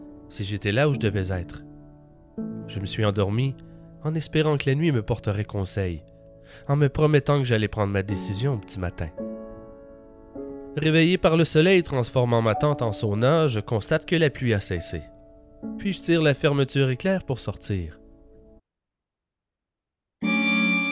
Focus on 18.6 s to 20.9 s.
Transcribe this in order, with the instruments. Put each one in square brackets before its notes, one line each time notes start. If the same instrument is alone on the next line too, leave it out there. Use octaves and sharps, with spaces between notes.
[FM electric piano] F#3 A3 D4 [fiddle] C#4 D6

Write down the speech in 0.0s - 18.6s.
si j'étais là où je devais être. Je me suis endormi en espérant que la nuit me porterait conseil, en me promettant que j'allais prendre ma décision au petit matin. Réveillé par le soleil transformant ma tente en sauna, je constate que la pluie a cessé. Puis je tire la fermeture éclair pour sortir?